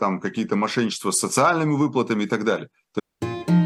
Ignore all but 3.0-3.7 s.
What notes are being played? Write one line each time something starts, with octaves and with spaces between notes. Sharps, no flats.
A#2 F4
F3 D#4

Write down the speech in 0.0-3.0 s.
там какие-то мошенничества с социальными выплатами и так далее. То